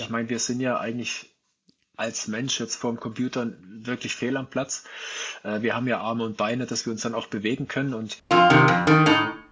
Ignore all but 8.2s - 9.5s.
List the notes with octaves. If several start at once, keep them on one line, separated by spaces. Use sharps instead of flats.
F2 F4
C3 D#3
F2
D#3
A2 D#4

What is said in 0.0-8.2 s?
Ich meine, wir sind ja eigentlich als Mensch jetzt vorm Computer wirklich fehl am Platz. Äh, wir haben ja Arme und Beine, dass wir uns dann auch bewegen können und